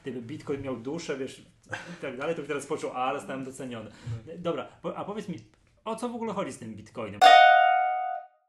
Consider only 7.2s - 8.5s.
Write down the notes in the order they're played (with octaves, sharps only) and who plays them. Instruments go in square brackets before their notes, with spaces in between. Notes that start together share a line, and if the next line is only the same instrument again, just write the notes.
[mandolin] D#5 F5 F#5